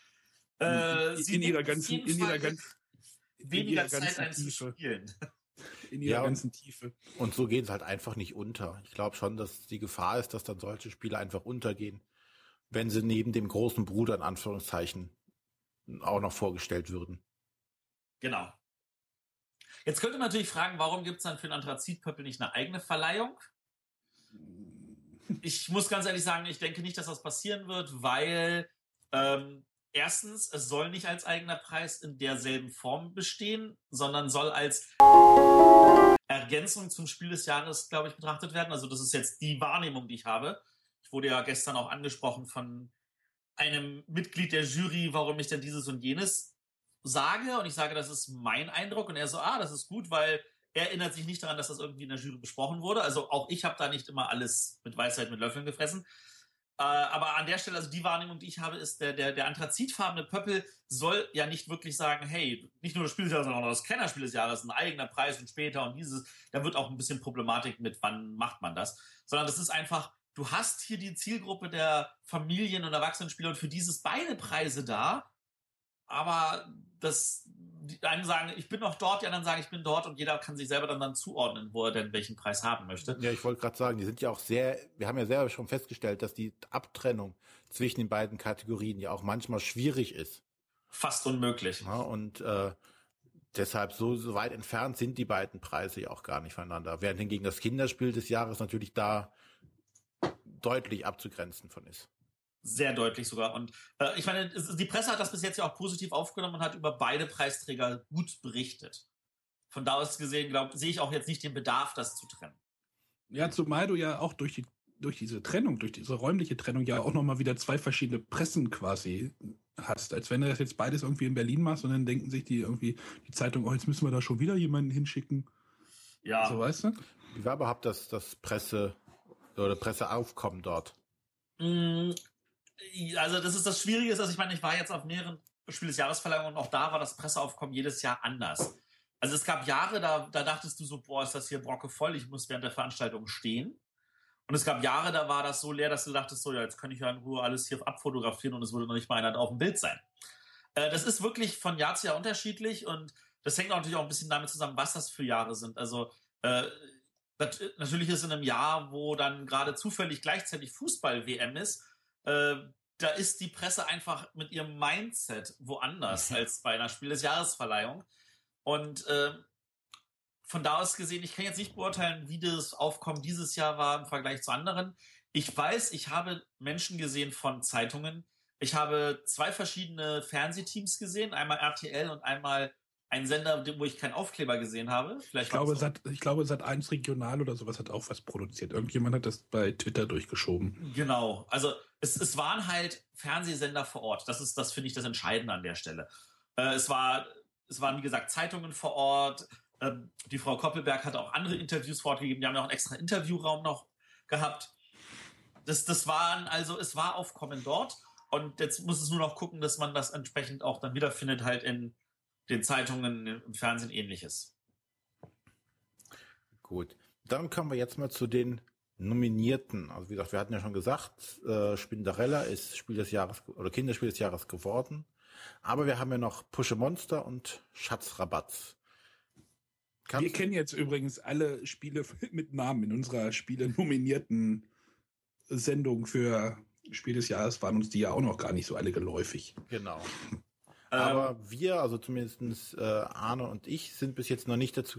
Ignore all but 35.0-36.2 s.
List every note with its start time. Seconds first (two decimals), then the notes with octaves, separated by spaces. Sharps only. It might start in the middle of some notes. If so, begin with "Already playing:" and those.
Already playing: C#4 G#4 A#4
35.13 F4
35.36 C#4
35.59 E4
35.83 G3 F4
35.96 G4